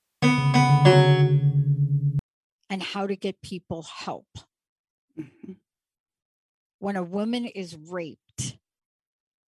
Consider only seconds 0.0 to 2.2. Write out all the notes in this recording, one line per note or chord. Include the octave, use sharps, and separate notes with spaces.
D3 B3
C#3
B3
C#3
D3
C#3 F#3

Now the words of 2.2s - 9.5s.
and how to get people help? Mm-hmm. When a woman is raped